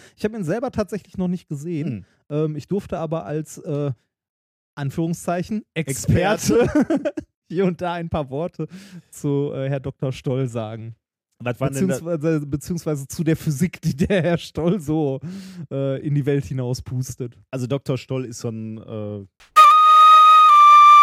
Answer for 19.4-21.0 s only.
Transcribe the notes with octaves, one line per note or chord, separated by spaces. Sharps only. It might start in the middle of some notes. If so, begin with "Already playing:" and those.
D#6
D6
D#6
D6